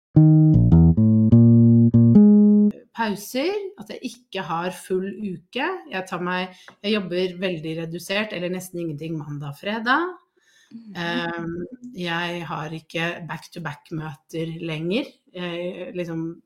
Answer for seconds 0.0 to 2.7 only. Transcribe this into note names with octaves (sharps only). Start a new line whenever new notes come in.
D#3
A#1
E2
A2
A#2
A#2
G#3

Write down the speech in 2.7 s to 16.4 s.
pauser, at jeg ikke har full uke. Jeg, tar meg, jeg jobber veldig redusert, eller nesten ingenting mandag-fredag. Um, jeg har ikke back-to-back-møter lenger, eh, liksom